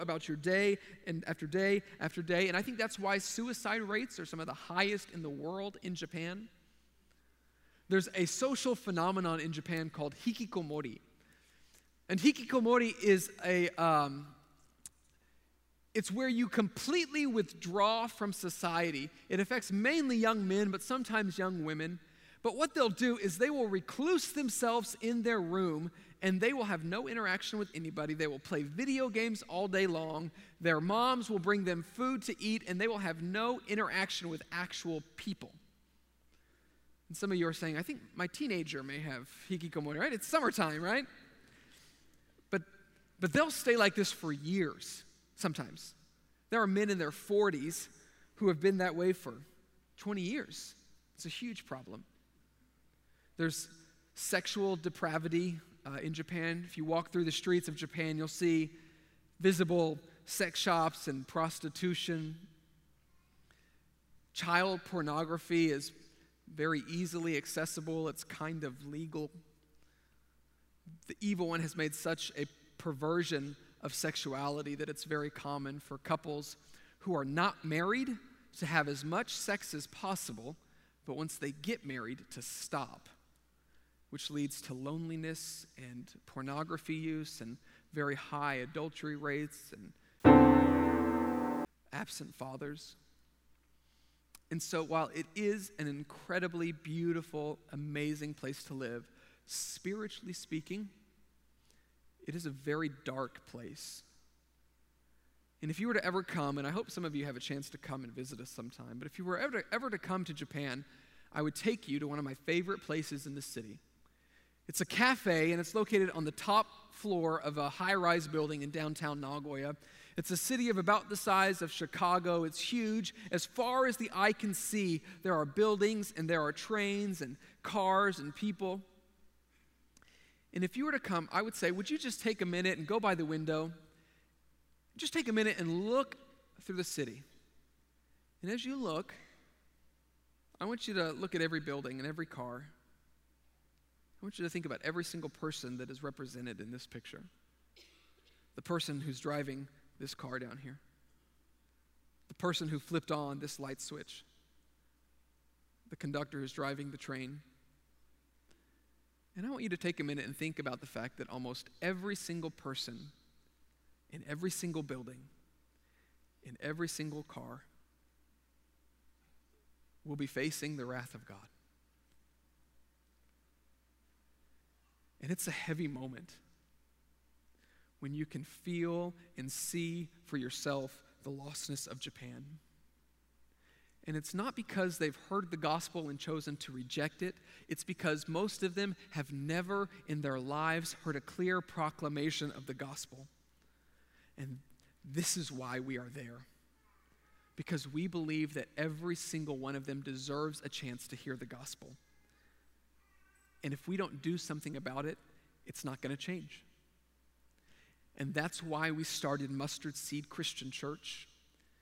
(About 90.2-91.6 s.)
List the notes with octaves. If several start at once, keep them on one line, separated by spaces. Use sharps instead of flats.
E2 D3 C4 A4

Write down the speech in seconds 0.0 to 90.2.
about your day and after day after day. And I think that's why suicide rates are some of the highest in the world in Japan. There's a social phenomenon in Japan called hikikomori. And hikikomori is a, um, it's where you completely withdraw from society. It affects mainly young men, but sometimes young women. But what they'll do is they will recluse themselves in their room and they will have no interaction with anybody. They will play video games all day long. Their moms will bring them food to eat and they will have no interaction with actual people. And some of you are saying, I think my teenager may have hikikomori, right? It's summertime, right? But they'll stay like this for years, sometimes. There are men in their 40s who have been that way for 20 years. It's a huge problem. There's sexual depravity uh, in Japan. If you walk through the streets of Japan, you'll see visible sex shops and prostitution. Child pornography is very easily accessible, it's kind of legal. The evil one has made such a perversion of sexuality that it's very common for couples who are not married to have as much sex as possible, but once they get married, to stop, which leads to loneliness and pornography use and very high adultery rates and